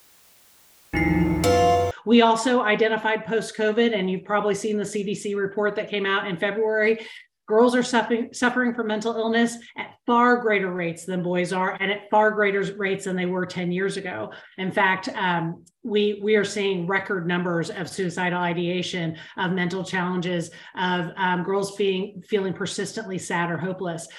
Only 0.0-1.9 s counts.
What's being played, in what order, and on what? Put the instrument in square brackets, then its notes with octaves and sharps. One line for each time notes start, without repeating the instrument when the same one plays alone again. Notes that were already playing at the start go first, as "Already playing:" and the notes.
[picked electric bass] A1 D#2 F3 [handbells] D#4 E4 C7
[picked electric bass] F#2 [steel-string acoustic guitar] F4 [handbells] B4